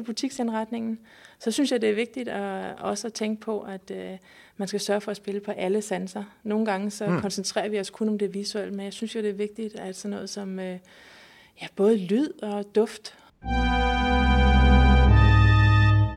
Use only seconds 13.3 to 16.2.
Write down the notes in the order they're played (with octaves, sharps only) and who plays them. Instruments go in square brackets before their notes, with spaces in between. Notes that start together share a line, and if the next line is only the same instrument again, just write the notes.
[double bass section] A#1 [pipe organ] B3 G5
[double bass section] C2 G#3
[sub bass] G#2 [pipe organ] D#5 A5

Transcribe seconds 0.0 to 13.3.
butiksindretningen. Så synes jeg, det er vigtigt at, også at tænke på, at øh, man skal sørge for at spille på alle sanser. Nogle gange så mm. koncentrerer vi os kun om det visuelle, men jeg synes jo, det er vigtigt, at sådan noget som øh, ja, både lyd og duft